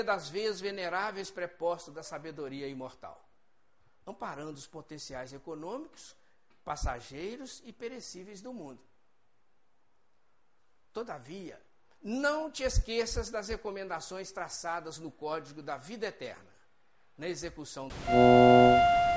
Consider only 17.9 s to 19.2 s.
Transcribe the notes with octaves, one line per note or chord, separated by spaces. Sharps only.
B2 F5